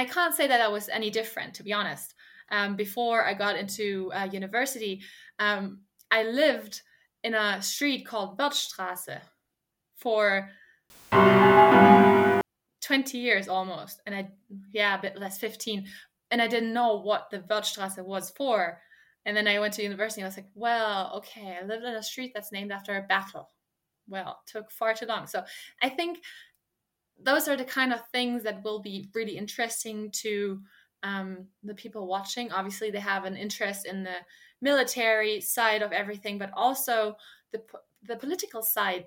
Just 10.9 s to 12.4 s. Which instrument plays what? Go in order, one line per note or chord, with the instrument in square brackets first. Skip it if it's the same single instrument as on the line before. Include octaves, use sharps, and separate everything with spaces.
[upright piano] C2 B2 G3 [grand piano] C6
[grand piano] G#5
G#5
[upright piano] G#2 G3 B3 F4 [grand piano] G#5